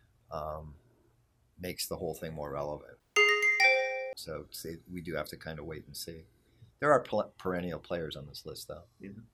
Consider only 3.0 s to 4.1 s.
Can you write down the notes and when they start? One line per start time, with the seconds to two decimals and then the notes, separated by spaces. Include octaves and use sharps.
3.16 G#4 C7
3.29 A#6
3.42 C7
3.60 C5 G5 A#6